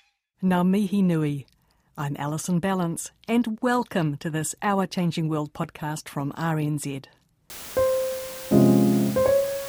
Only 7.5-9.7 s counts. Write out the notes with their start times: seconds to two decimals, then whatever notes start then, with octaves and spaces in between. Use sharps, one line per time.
7.77 C5
8.51 C3 F3 G#3 C#4
9.16 C5
9.26 C#5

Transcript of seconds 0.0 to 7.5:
Ngā mihi nui. I'm Alison Ballance, and welcome to this Our Changing World podcast from RNZ.